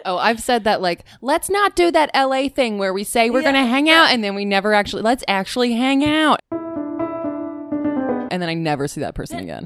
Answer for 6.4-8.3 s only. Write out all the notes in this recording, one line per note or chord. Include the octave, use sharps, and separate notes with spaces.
E4
D4
E4
D4
D4
D4
C4
B3